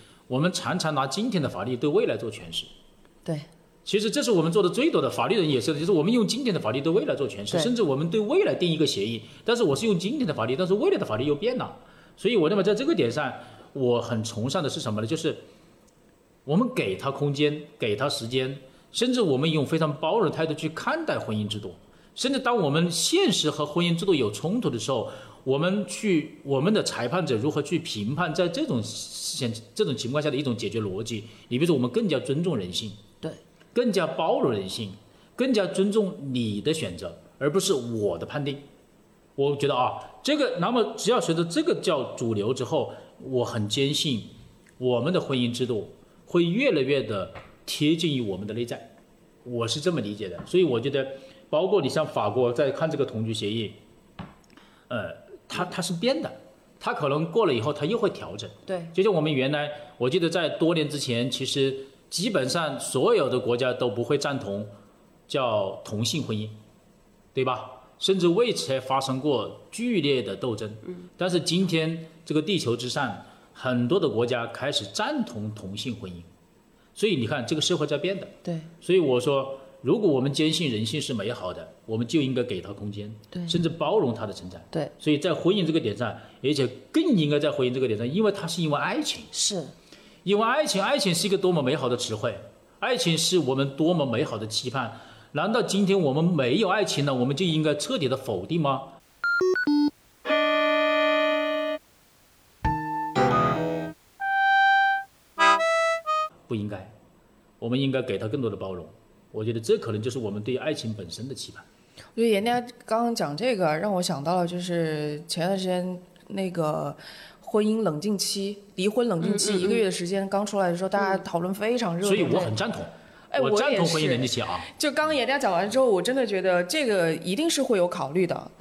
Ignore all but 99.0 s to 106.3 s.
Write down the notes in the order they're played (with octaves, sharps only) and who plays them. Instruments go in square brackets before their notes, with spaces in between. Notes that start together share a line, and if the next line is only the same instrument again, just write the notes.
[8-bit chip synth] F6
F#4
F#6
D4
[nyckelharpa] D4 D#5
[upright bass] D#3 [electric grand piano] A5
[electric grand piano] C#2 B2 B4 [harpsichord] G4 [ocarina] C5
[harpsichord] E2 [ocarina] D#6
[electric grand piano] D#4 [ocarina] B4
[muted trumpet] G5
[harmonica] G3 E4 D#6
E5
D#5